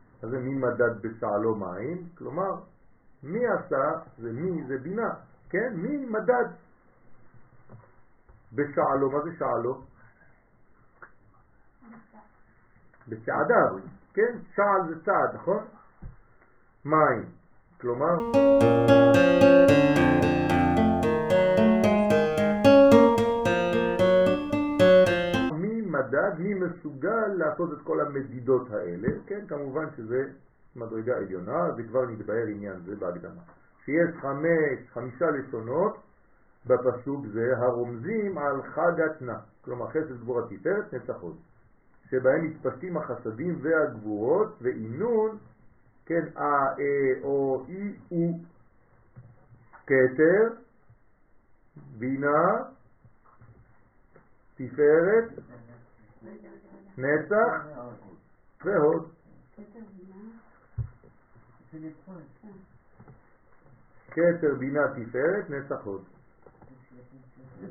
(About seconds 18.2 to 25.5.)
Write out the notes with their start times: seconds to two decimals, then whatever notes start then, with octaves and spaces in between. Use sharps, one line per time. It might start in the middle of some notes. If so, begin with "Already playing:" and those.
Already playing: A#3
18.34 C#4
18.61 A#2
18.88 C#4
19.14 F3
19.41 C#4
19.68 D3
19.96 F2
20.22 D3
20.50 F2
20.77 A3
21.03 D#3
21.30 F#3
21.57 A3
21.84 G#3
22.10 D#3
22.38 G#3
22.64 C#4
22.92 A#3
23.18 A#3
23.45 F3
23.73 A#3
23.99 F#3
24.26 D4
24.52 D4
24.79 F#3
25.06 F3
25.34 C4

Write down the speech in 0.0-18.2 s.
אז זה מי מדד בשעלו מים, כלומר, מי עשה, זה מי, זה בינה, כן? מי מדד בשעלו, מה זה שעלו? בצעדיו, כן? שעל זה צעד, נכון? מים, כלומר